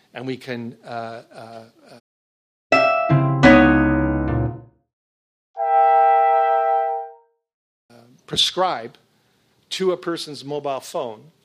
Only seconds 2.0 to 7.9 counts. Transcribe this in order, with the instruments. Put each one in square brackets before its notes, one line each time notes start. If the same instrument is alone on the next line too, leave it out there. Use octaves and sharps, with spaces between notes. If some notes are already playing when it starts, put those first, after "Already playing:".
[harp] G4 F5 [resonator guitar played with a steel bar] E5
[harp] C#3 C4 E4
[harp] C#2 [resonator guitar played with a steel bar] B3 D#4 C#5
[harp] A#2
[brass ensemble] A#4 E5 G5